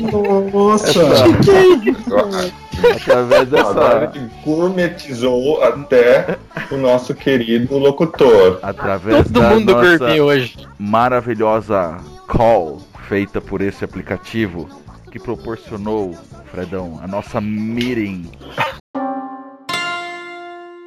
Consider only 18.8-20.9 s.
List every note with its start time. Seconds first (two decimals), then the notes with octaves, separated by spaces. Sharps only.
18.95 C4 C#4 D5
19.69 F4 F5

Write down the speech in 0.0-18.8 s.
Nossa. através Agora dessa. ele gourmetizou até o nosso querido locutor. Através Todo da mundo nossa hoje. maravilhosa call feita por esse aplicativo que proporcionou, Fredão, a nossa meeting